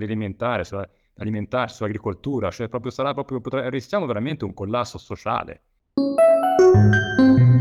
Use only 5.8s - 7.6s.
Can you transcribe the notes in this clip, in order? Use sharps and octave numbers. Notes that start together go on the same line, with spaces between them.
C#4
E5
F#5
F#4
G#2
G6
C4
B2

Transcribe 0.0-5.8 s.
di alimentare, sulla, alimentarsi, sull'agricoltura, cioè proprio sarà proprio, potrà, rischiamo veramente un collasso sociale,